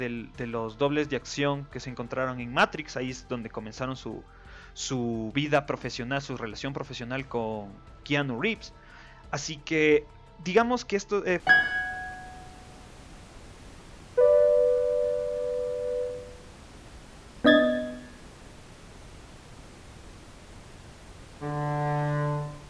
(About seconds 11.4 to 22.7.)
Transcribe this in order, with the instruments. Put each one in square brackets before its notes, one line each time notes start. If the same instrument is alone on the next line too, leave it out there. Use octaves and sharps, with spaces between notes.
[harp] F#5 G#6
[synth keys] B4 D5
[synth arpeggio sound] B3 D4 D#5 G#6 A6
[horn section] D3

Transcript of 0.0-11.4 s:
de los dobles de acción que se encontraron en Matrix. Ahí es donde comenzaron su, su vida profesional, su relación profesional con Keanu Reeves. Así que digamos que esto eh,